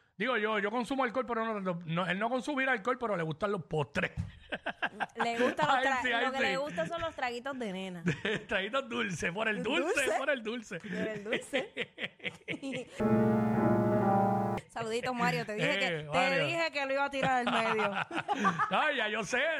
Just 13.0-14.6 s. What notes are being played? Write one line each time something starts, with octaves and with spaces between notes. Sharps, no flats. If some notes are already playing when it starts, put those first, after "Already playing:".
Already playing: C2 A#2 G#3 A3
C2 A#2 G#3
G#3
G3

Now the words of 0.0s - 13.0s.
Digo yo, yo consumo alcohol, pero no, no- él no consume alcohol, pero le gustan los postres. le gusta los Ay, sí, ay, lo que sí. le gusta son los traguitos de nena. Traídos dulces, por el dulce, ¿Dulce? por el dulce. Por el dulce.